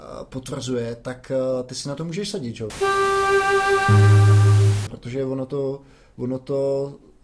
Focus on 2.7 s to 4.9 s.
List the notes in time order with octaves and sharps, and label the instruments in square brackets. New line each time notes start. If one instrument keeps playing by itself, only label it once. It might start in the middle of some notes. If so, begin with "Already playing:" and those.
[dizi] G4
[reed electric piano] G#2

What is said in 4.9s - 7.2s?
protože ono to, ono to,